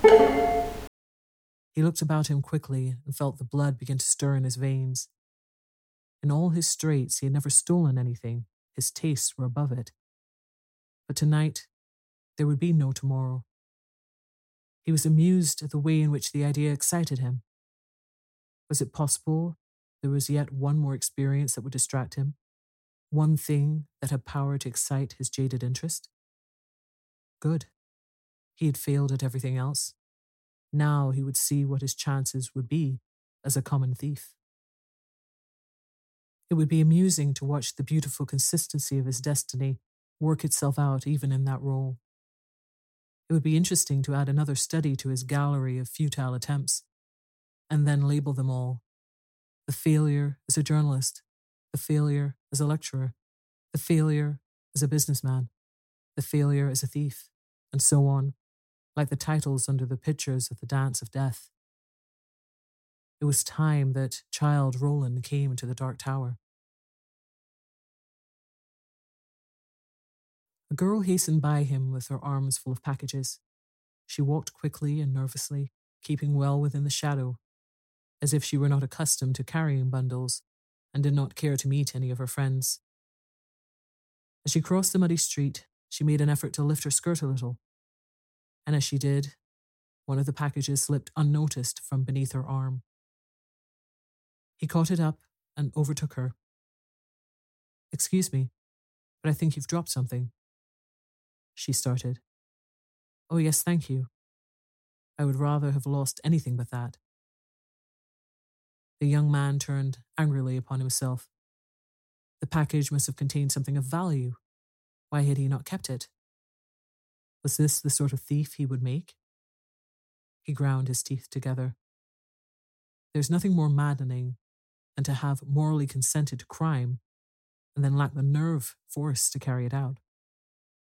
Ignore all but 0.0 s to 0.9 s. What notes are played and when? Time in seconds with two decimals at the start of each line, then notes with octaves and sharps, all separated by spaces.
0.04 A4
0.12 F5
0.19 C#4
0.27 F5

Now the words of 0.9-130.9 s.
He looked about him quickly and felt the blood begin to stir in his veins. In all his straits, he had never stolen anything, his tastes were above it. But tonight, there would be no tomorrow. He was amused at the way in which the idea excited him. Was it possible there was yet one more experience that would distract him? One thing that had power to excite his jaded interest? Good. He had failed at everything else. Now he would see what his chances would be as a common thief. It would be amusing to watch the beautiful consistency of his destiny work itself out even in that role. It would be interesting to add another study to his gallery of futile attempts, and then label them all the failure as a journalist, the failure as a lecturer, the failure as a businessman, the failure as a thief, and so on, like the titles under the pictures of the Dance of Death. It was time that Childe Roland came into the Dark Tower. A girl hastened by him with her arms full of packages. She walked quickly and nervously, keeping well within the shadow, as if she were not accustomed to carrying bundles and did not care to meet any of her friends. As she crossed the muddy street, she made an effort to lift her skirt a little, and as she did, one of the packages slipped unnoticed from beneath her arm. He caught it up and overtook her. Excuse me, but I think you've dropped something she started. Oh, yes, thank you. I would rather have lost anything but that. The young man turned angrily upon himself. The package must have contained something of value. Why had he not kept it? Was this the sort of thief he would make? He ground his teeth together. There's nothing more maddening than to have morally consented to crime and then lack the nerve force to carry it out.